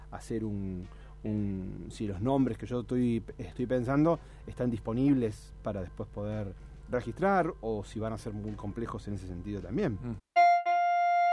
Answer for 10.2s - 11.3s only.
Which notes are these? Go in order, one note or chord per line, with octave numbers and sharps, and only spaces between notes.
F5
F5